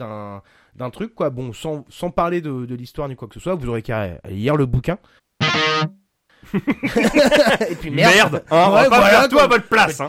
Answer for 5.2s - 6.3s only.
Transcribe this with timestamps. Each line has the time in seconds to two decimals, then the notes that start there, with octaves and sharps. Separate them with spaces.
5.42 D#3
5.48 F4
5.55 D#3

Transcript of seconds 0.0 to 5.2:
d'un d'un truc quoi. Bon, sans, sans parler de, de l'histoire ni quoi que ce soit, vous aurez qu'à aller lire le bouquin.